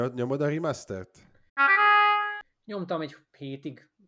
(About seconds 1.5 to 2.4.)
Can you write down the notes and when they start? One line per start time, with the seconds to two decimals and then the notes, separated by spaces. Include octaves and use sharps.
1.58 C#4
1.68 G4
1.77 G#4